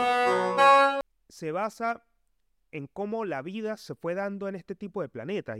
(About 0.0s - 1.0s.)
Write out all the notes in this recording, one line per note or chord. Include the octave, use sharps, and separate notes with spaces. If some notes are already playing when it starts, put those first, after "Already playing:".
Already playing: B3
B2 F#3
C#4